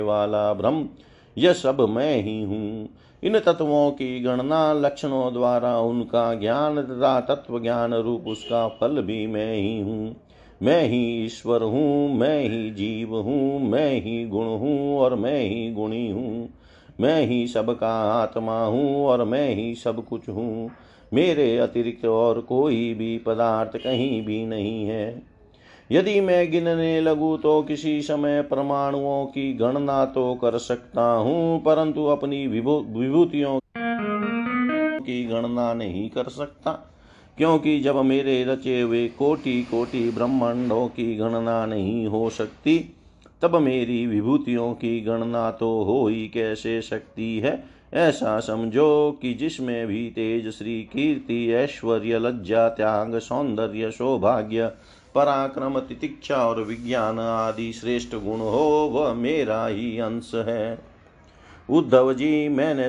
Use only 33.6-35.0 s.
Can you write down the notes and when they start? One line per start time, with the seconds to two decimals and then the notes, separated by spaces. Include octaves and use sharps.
33.76 A#3
33.99 G#3
34.22 A#3
34.46 B3
34.69 D#4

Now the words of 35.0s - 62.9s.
की गणना नहीं कर सकता, क्योंकि जब मेरे रचे हुए कोटि कोटि ब्रह्मांडों की गणना नहीं हो सकती, तब मेरी विभूतियों की गणना तो हो ही कैसे सकती है? ऐसा समझो कि जिसमें भी तेज श्री कीर्ति ऐश्वर्य, लज्जा, त्याग, सौंदर्य, सौभाग्य, पराक्रम, तितिक्षा और विज्ञान आदि श्रेष्ठ गुण हो, वह मेरा ही अंश है। उद्धव जी, मैंने